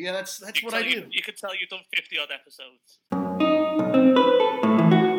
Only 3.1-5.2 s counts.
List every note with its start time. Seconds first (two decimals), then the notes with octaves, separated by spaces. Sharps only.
3.12 F#2
3.40 D#4
3.79 B1
3.94 C4
4.16 B4
4.40 A4
4.63 A2
4.78 E3
4.91 F#4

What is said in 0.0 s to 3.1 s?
Yeah, that's that's You what I do. You, you can tell you've done fifty odd episodes.